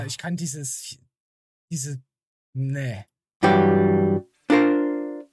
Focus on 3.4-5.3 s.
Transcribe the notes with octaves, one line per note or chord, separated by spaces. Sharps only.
G2 E3 F#3 G3 G4
D4 F4 A#4 C5